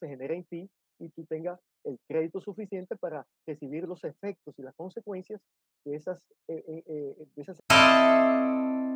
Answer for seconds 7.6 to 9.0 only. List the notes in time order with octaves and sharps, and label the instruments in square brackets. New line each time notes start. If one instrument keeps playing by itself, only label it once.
[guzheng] C4 E4 A4 D5 D#5 F5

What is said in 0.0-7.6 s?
se genere en ti y tú tengas el crédito suficiente para recibir los efectos y las consecuencias de esas, eh, eh, eh, de esas